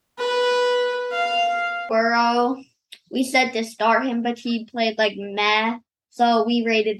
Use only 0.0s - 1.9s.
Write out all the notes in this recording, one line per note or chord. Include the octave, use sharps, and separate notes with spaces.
B4
F5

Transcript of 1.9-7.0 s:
Burrow, we said to start him, but he played like meh. So we rated